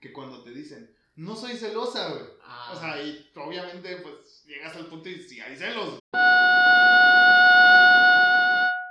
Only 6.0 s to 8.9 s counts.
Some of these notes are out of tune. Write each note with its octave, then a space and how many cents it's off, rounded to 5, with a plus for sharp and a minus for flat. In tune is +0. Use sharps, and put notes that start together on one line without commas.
F#5 -30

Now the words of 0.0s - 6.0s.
Que cuando te dicen, no soy celosa, güey. Ah. O sea, y obviamente, pues llegas al punto y sí hay celos,